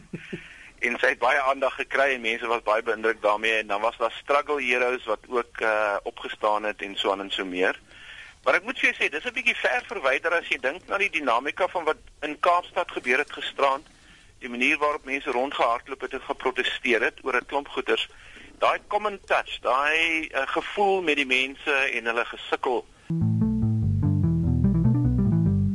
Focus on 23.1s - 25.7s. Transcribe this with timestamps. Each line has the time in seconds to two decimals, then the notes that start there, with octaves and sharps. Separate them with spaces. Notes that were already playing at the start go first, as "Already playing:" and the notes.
Already playing: E3
23.21 A2
23.41 B1 A3
23.62 A2
23.82 G1
24.03 G2 D3
24.23 E1 E3
24.43 E2 B2
24.64 B1 G3
24.74 E3
24.84 B2 A3
24.94 D4
25.04 B1 B3
25.18 G3
25.25 A2
25.32 E3
25.45 G1 G3